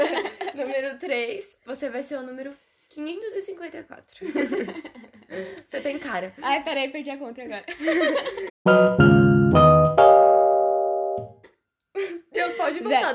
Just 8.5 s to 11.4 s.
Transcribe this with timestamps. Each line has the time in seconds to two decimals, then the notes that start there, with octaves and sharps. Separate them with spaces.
8.66 F3 F#3 B4 D#5 F6
8.98 D#2 G#2 C#3 G#3 F4 F6
9.52 E2 D#3 B4 D#5 D#6
9.98 G4 A#4 C#5 D#5 F5 G#5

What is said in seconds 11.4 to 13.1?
Deus pode voltar Zero.